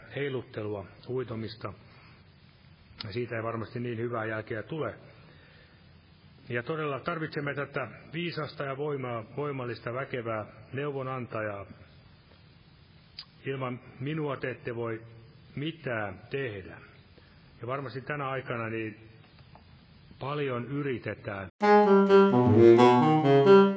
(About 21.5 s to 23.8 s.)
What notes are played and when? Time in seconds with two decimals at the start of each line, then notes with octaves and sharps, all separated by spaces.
21.62 G#3
21.86 G3
22.09 G3
22.32 B2
22.46 G#2
22.55 A#2
22.78 B2
23.01 D#3
23.23 C#3
23.46 G3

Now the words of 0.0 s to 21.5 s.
heiluttelua, huitomista. Siitä ei varmasti niin hyvää jälkeä tule. Ja todella tarvitsemme tätä viisasta ja voimaa, voimallista, väkevää neuvonantajaa. Ilman minua te ette voi mitään tehdä. Ja varmasti tänä aikana niin paljon yritetään,